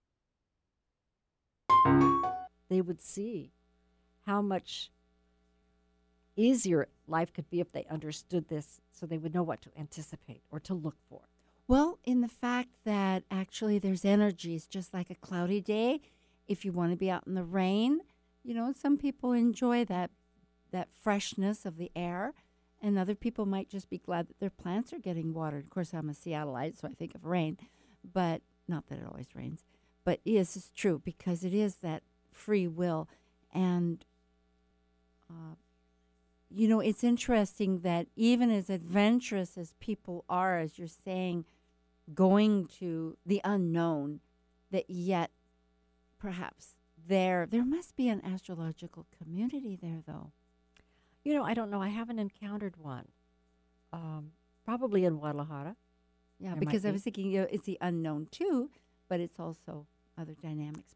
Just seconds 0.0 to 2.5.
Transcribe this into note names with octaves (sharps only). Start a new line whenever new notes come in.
C6
C#2
C#6
F#5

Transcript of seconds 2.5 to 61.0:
they would see how much easier life could be if they understood this so they would know what to anticipate or to look for. Well, in the fact that actually there's energies, just like a cloudy day. If you want to be out in the rain, you know, some people enjoy that that freshness of the air, and other people might just be glad that their plants are getting watered. Of course, I'm a Seattleite, so I think of rain, but not that it always rains. But yes, it's true because it is that free will, and uh, you know, it's interesting that even as adventurous as people are, as you're saying, going to the unknown, that yet perhaps there there must be an astrological community there, though. You know, I don't know. I haven't encountered one. Um, probably in Guadalajara. Yeah, There because I be. was thinking you know, it's the unknown too, but it's also other dynamics.